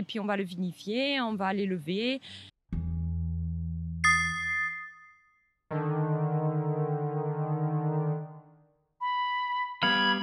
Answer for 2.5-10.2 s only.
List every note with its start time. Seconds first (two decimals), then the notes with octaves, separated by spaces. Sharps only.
2.73 E2
4.04 D#6 A6 C7
5.71 D3 D#3
9.01 B5
9.83 G3 B3 F5 B5 G#6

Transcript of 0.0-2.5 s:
puis on va le vinifier, on va l'élever.